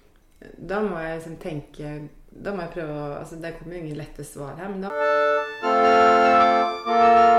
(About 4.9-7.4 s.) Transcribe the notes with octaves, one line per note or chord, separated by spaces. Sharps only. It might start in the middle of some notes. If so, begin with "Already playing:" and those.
Already playing: D4 A4
A5
A3 C4 F4 A4 F6
F6
E6
D6
A#3 F4 A4 D6
E6
F6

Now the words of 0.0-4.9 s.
da må jeg liksom tenke Da må jeg prøve å altså Det kommer jo ingen lette svar her, men da